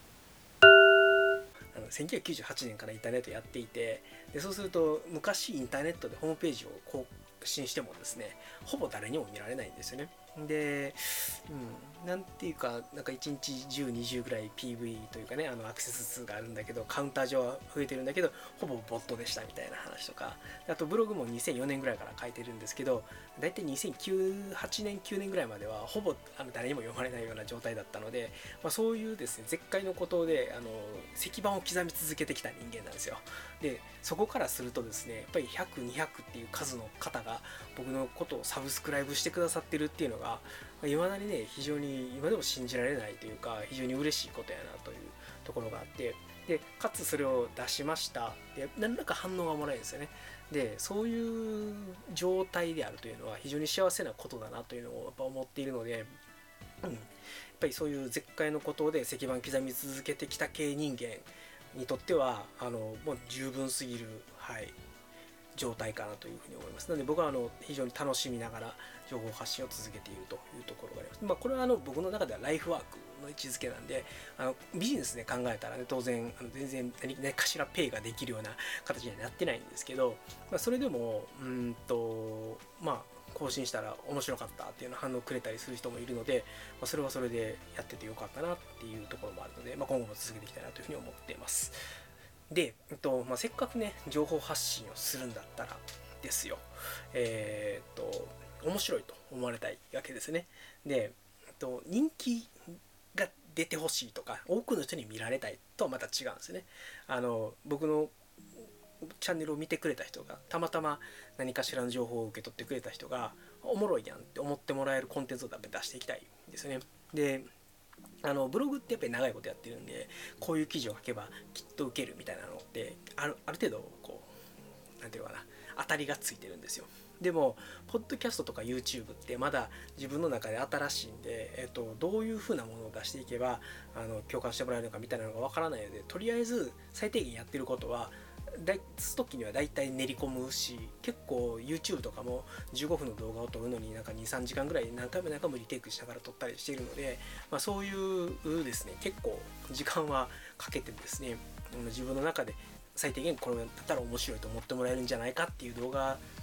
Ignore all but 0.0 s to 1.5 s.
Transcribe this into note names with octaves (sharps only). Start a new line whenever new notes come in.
G4 E5 F6 F#6 F7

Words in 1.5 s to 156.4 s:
あの1998年からインターネットやっていて でそうすると昔インターネットでホームページを更新してもですねほぼ誰にも見られないんですよね。で、うん、なんていうか、なんか1日10、20ぐらい PV というかね、あのアクセス数があるんだけど、カウンター上は増えてるんだけど、ほぼボットでしたみたいな話とか、あとブログも2004年ぐらいから書いてるんですけど、だいたい2008年、9年ぐらいまでは、ほぼあの誰にも読まれないような状態だったので、まあ、そういうですね、絶海のことで、あの石板を刻み続けてきた人間なんですよ。で、そこからするとですね、やっぱり100、200っていう数の方が 僕のことをサブスクライブしてくださってるっていうのが、がいまだにね非常に今でも信じられないというか非常に嬉しいことやなというところがあってでかつそれを出しました。で何らか反応がもらえるんですよね。でそういう状態であるというのは非常に幸せなことだなというのをやっぱ思っているので、うん、やっぱりそういう絶海のことで石板刻み続けてきた系人間にとってはあのもう十分すぎる、はい、状態かなというふうに思います。なので僕はあの非常に楽しみながら情報発信を続けているというところがあります。まあ、これはあの僕の中ではライフワークの位置づけなんで、あのビジネスで考えたらね、当然あの全然何かしらペイができるような形にはなってないんですけど、まあ、それでも、うんと、まあ、更新したら面白かったっていうの反応くれたりする人もいるので、まあ、それはそれでやっててよかったなっていうところもあるので、まあ、今後も続けていきたいなというふうに思っています。で、えっとまあ、せっかくね情報発信をするんだったらですよ。えー、っと面白いと思われたいわけですね。で、えっと、人気が出てほしいとか多くの人に見られたいとはまた違うんですね。あの僕のチャンネルを見てくれた人がたまたま何かしらの情報を受け取ってくれた人がおもろいやんって思ってもらえるコンテンツを出していきたいんですね。であのブログってやっぱり長いことやってるんでこういう記事を書けばきっと受けるみたいなのってあるある程度こう何て言うかな当たりがついてるんですよ。でも ポッドキャストとか YouTube ってまだ自分の中で新しいんで、えっと、どういう風なものを出していけば あの共感してもらえるのかみたいなのがわからないのでとりあえず最低限やってることは 出す時には大体練り込むし結構 YouTube とかも15分の動画を撮るのになんか23時間ぐらい何回も何回もリテイクしながら撮ったりしているので、まあ、そういうですね結構時間はかけてですね自分の中で最低限これだったら面白いと思ってもらえるんじゃないかっていう動画